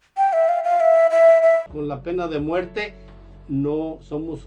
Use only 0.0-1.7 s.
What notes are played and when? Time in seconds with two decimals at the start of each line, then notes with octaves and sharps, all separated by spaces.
0.18 G5
0.33 E5
0.49 F5
0.64 F5
0.80 E5
1.11 E5
1.42 E5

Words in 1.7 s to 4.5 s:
con la pena de muerte, no somos